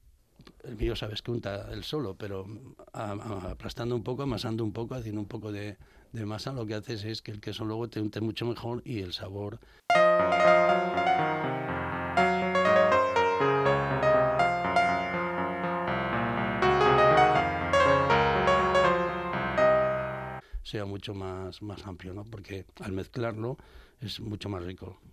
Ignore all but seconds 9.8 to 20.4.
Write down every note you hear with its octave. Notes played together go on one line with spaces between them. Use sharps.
F5
F3 D#5
F#2
F5
D#5
F3 F5
F#3 F5
F#2 F5
F#5
D#3
C3
F2
F2
F#3 F5
F#3
C#5
G#2 D#5
C#5
F#2 C5
F#2 A#4
C#3 G#4
C#2 C#5
C3
D#5
C3
F3 F5
F#2
F5
F#2
F3
F#2
F3
C2
A#2
C2
C#2 F#4
G#4
C3
D#5
D#3
F#5
F2 F5
F2
C#5
C5
C#3 C#5
C#2 A#4
F#3
C#5
F#3
C#5
F3 C5
F3
C2
C3 D#5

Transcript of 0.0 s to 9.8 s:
el mío sabes que unta el solo, pero a- a- aplastando un poco, amasando un poco, haciendo un poco de, de masa, lo que haces es que el queso luego te unte mucho mejor y el sabor